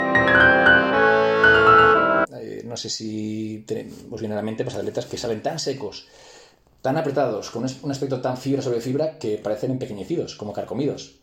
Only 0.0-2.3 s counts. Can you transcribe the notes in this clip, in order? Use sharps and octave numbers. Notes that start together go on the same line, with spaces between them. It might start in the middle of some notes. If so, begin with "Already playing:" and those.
Already playing: E3 G3 C4 F4 A#6
A#6
G#6
F#6
G6
F#6
A2 E3 A3 C#4
F#6
F6
E6
F6
D#3 G3 C4 E4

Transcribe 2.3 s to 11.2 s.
Eh, no sé si os viene a la mente pues, atletas que salen tan secos, tan apretados, con un aspecto tan fibra sobre fibra que parecen empequeñecidos, como carcomidos.